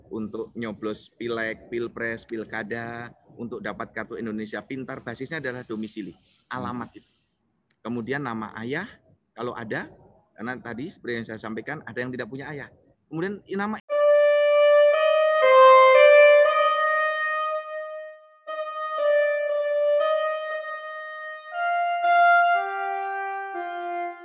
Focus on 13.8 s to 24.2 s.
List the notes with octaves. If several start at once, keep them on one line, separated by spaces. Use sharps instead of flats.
D5
D#5
C5
D5
D#5
D#5
D5
D5
D#5
D#5
F5
F5
G4
F4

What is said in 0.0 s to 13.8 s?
untuk nyoblos pileg, pilpres, pilkada, untuk dapat kartu Indonesia Pintar, basisnya adalah domisili, alamat itu. Kemudian nama ayah, kalau ada, karena tadi seperti yang saya sampaikan, ada yang tidak punya ayah. Kemudian nama